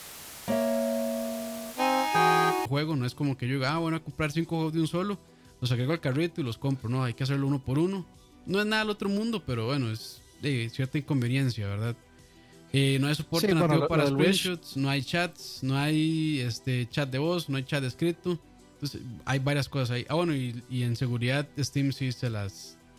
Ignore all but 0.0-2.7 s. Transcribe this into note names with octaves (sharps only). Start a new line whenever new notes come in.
A#3 C#5 E5
C4 D#4 G#5
E3 F#4 G#4 G5